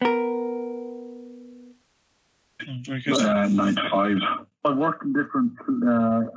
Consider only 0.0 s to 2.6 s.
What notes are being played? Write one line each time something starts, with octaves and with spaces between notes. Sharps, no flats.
B3 A#4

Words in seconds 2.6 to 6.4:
Very uh, nine to five. I've worked in different uh,